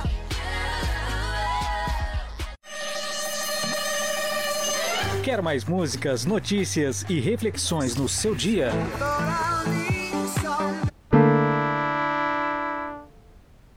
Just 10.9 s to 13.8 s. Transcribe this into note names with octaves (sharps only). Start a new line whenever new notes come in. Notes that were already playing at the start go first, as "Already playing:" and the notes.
D3 A3 A#3 D4 E4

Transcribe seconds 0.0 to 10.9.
Quer mais músicas, notícias e reflexões no seu dia?